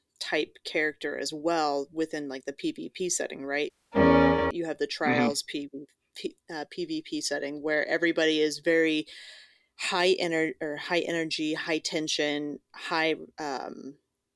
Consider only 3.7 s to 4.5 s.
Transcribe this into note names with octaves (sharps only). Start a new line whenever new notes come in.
E2 C#4 A#4 D5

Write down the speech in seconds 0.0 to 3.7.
type character as well within like the PvP setting, right?